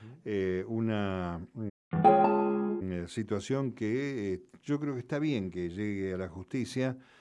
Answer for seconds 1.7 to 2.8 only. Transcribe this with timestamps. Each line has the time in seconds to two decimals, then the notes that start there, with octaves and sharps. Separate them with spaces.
1.93 E2 G2
2.04 G#3 F4 G#4 C#5 G5
2.24 A5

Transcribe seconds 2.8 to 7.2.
situación que eh, yo creo que está bien que llegue a la justicia